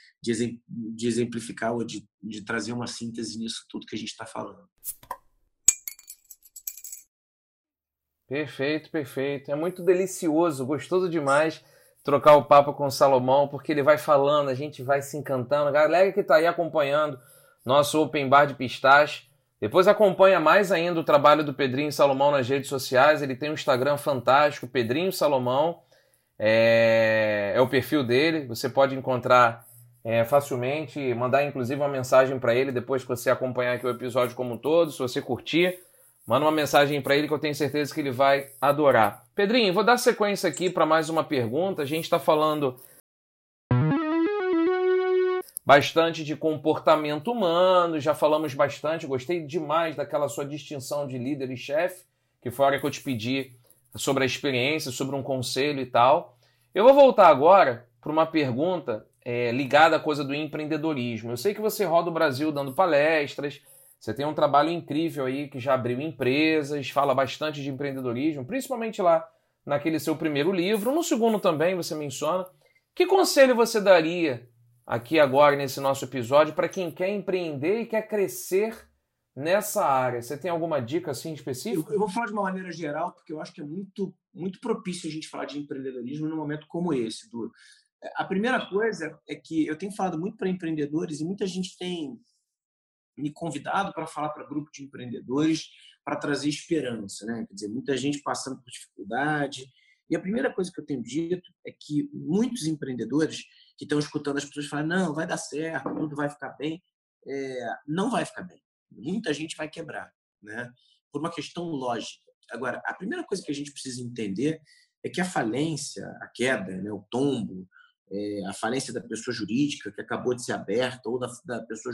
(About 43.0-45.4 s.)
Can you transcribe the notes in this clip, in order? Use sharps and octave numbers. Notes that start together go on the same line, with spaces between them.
B2
D#3
C#4
E4
D#4
E4
G#4
F#4
E4
F#4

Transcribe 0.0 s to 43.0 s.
de exemplificar ou de, de trazer uma síntese nisso tudo que a gente está falando. Perfeito, perfeito. É muito delicioso, gostoso demais trocar o papo com o Salomão, porque ele vai falando, a gente vai se encantando. Galera que está aí acompanhando nosso Open Bar de Pistache, depois acompanha mais ainda o trabalho do Pedrinho Salomão nas redes sociais. Ele tem um Instagram fantástico, Pedrinho Salomão. É, é o perfil dele. Você pode encontrar é, facilmente, mandar inclusive uma mensagem para ele depois que você acompanhar aqui o episódio como um todo, se você curtir. Manda uma mensagem para ele que eu tenho certeza que ele vai adorar. Pedrinho, vou dar sequência aqui para mais uma pergunta. A gente está falando